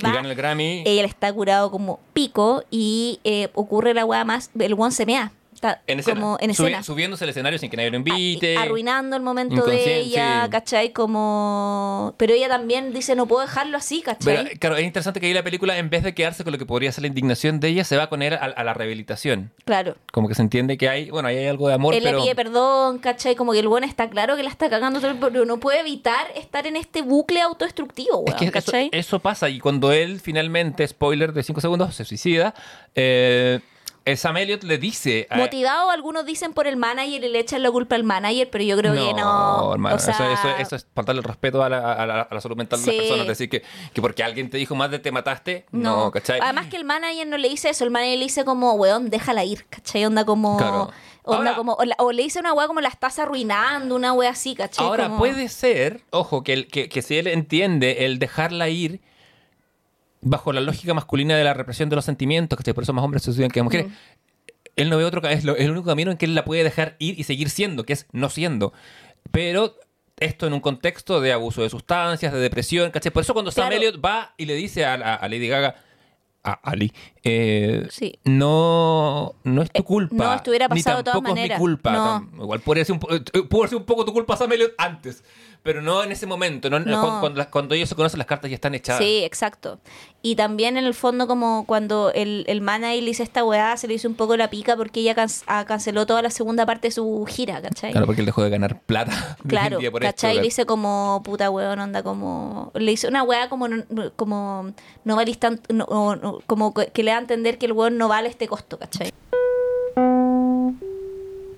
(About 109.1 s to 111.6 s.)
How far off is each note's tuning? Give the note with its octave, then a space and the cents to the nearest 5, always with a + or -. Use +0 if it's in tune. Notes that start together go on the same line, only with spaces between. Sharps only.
B4 +5
B3 +40
G4 -30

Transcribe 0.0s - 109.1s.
Va, el Grammy. ella está curado como pico y eh, ocurre la weá más. El one se mea. Está en escena. como en Subi- escena. subiéndose al escenario sin que nadie lo invite. Ah, Arruinando el momento de ella, sí. ¿cachai? Como. Pero ella también dice, no puedo dejarlo así, ¿cachai? Pero, claro, es interesante que ahí la película, en vez de quedarse con lo que podría ser la indignación de ella, se va con él a, a la rehabilitación. claro. Como que se entiende que hay, bueno, ahí hay algo de amor, Él pero... le pide perdón, ¿cachai? Como que el bueno está claro que la está cagando, todo el- pero no puede evitar estar en este bucle autodestructivo, Es weón, que eso, ¿cachai? eso pasa y cuando él finalmente, spoiler de 5 segundos, se suicida, eh, Sam Elliott le dice... a- Motivado, algunos dicen por el manager y le echan la culpa al manager, pero yo creo que no. hermano, o sea, eso, eso- eso es faltarle el respeto a la, a la- a la salud mental de las personas. Decir que, que porque alguien te dijo más de te mataste, no, no, ¿cachai? Además que el manager no le dice eso, el manager le dice como, weón, déjala ir, ¿cachai? Onda como... Claro. Onda Ahora- como... O, la- o le dice una weá como la estás arruinando, una weá así, ¿cachai? Ahora, Como- puede ser, ojo, que, el- que, que si él entiende el dejarla ir bajo la lógica masculina de la represión de los sentimientos, que por eso más hombres se suicidan que mujeres, él no ve otro camino, es el único camino en que él la puede dejar ir y seguir siendo, que es no siendo. Pero esto en un contexto de abuso de sustancias, de depresión, ¿cachai? Por eso cuando Sam Claro. Elliott va y le dice a, a- a Lady Gaga, a Ali, eh, Sí. no, no es tu Eh, culpa. no, estuviera ni pasado de todas tampoco es maneras. mi culpa. No. Igual podría ser un, po- eh, sido un poco tu culpa, Sam Elliott, antes. Pero no en ese momento. No, No. Cuando, cuando cuando ellos se conocen, las cartas ya están echadas. Sí, exacto. Y también en el fondo como cuando el, el manager le hizo esta weá, se le hizo un poco la pica porque ella can- ah, canceló toda la segunda parte de su gira, ¿cachai? Claro, porque él dejó de ganar plata. Claro, por ¿cachai? esto. le hice como puta weón, onda como. Le hizo una weá como, no- como no valís tan- no- como que le da a entender que el weón no vale este costo, ¿cachai?